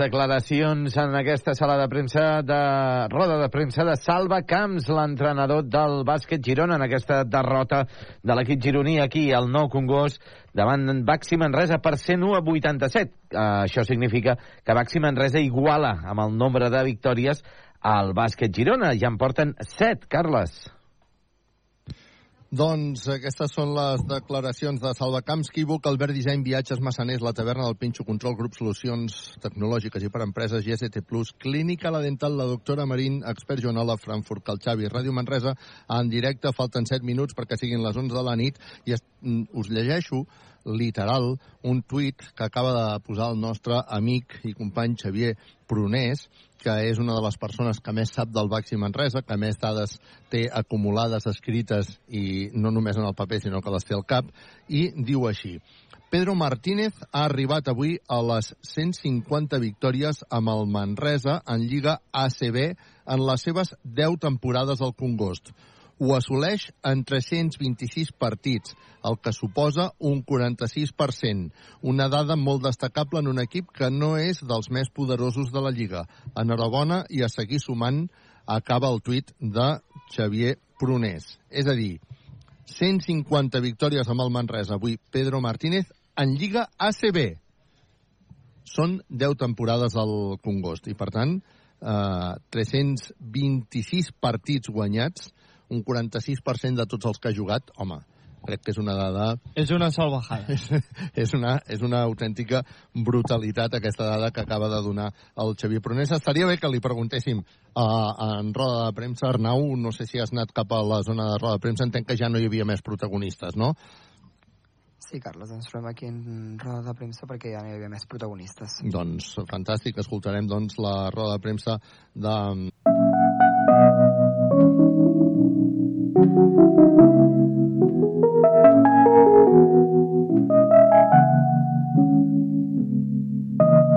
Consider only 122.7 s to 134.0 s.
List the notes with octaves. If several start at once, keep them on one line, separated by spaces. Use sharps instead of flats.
A#2 F#3 A#3 C#4 E5
F#5
F#5
B2 F#3 B3 D#5
E3 G#3 C#4 C#5
D#4
E4
B2 F#3 C#4 D#4
D#3 F#3 C#4 F#4
F#4
E4
D#4
C#3 G#3 B3 E4
E3 B3 F#4
G#4
A#4
E5
A#2 A#3 C#4 E5
G#5
A#4
G#4
E3 B3 F#4
B2 G#3 C#4 E4
D#5
E5
G#5
C#3 E3 A#3 F#5
D#3 G#3 C#4
C#3 G#3 B3
C#3 E3 A#3 D#5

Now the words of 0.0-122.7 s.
declaracions en aquesta sala de premsa de roda de premsa de Salva Camps, l'entrenador del bàsquet Girona en aquesta derrota de l'equip gironí aquí al Nou Congost davant Baxi Manresa per 101 a 87. Uh, això significa que Baxi Manresa iguala amb el nombre de victòries al bàsquet Girona. Ja en porten 7, Carles. Doncs aquestes són les declaracions de Salva Camps, Quívoc, Albert Disseny, Viatges Massaners, la taverna del Pinxo Control, Grup Solucions Tecnològiques i per Empreses, GST+, Clínica La Dental, la doctora Marín, Expert Joanola, Frankfurt, Calxavi, Ràdio Manresa, en directe, falten 7 minuts perquè siguin les 11 de la nit, i mm, us llegeixo literal un tuit que acaba de posar el nostre amic i company Xavier Prunés, que és una de les persones que més sap del Baxi Manresa, que més dades té acumulades, escrites, i no només en el paper, sinó que les té al cap, i diu així. Pedro Martínez ha arribat avui a les 150 victòries amb el Manresa en Lliga ACB en les seves 10 temporades al Congost. Ho assoleix en 326 partits, el que suposa un 46%, una dada molt destacable en un equip que no és dels més poderosos de la Lliga. Enhorabona i a seguir sumant acaba el tuit de Xavier Prunés. És a dir, 150 victòries amb el Manresa. Avui Pedro Martínez en Lliga ACB. Són 10 temporades al Congost i, per tant, eh, 326 partits guanyats, un 46% de tots els que ha jugat. Home, crec que és una dada... És una salvajada. És, és, una, és una autèntica brutalitat aquesta dada que acaba de donar el Xavier Prunés. Estaria bé que li preguntéssim uh, en roda de premsa, Arnau, no sé si has anat cap a la zona de roda de premsa, entenc que ja no hi havia més protagonistes, no? Sí, Carles, ens trobem aquí en roda de premsa perquè ja no hi havia més protagonistes. Doncs fantàstic, escoltarem doncs la roda de premsa de,